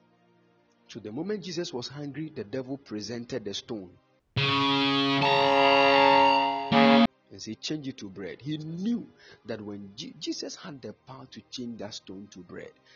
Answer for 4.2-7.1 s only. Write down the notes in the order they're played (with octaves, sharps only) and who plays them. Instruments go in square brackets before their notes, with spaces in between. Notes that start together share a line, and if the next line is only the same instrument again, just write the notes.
[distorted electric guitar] C#3
[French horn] C#3 [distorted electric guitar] A5 A#5
[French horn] C#3 [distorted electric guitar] A#3 D#4